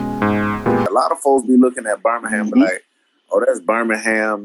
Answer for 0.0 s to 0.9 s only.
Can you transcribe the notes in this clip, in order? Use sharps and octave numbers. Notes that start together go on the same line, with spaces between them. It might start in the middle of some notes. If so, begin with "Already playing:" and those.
Already playing: B2 G#3 C#4 G#4
G#2
A#2 G#3 B3 G4